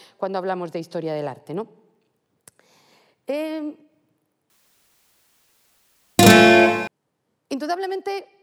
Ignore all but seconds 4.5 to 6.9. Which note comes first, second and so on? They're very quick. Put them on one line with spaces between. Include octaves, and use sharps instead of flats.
F4 A#3 A3 C#4